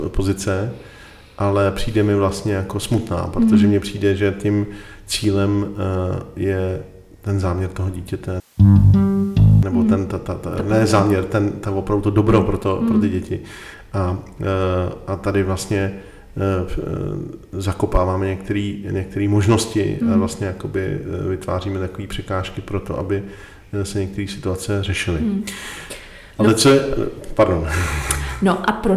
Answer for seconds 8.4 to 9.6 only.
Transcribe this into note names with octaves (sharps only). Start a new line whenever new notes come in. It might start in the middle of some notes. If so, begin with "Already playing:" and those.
G2
G1
G3
G#1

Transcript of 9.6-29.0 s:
nebo mm. ten, ta, ta, ta, ne záměr, ten, ta opravdu to dobro mm. pro, to, mm. pro ty hmm. děti. A, eh, a tady vlastně eh, zakopáváme některé možnosti mm. a hmm. vlastně jakoby eh, vytváříme takové překážky pro to, aby se některé situace řešily. Mm. Ale no. co je, pardon. No a pro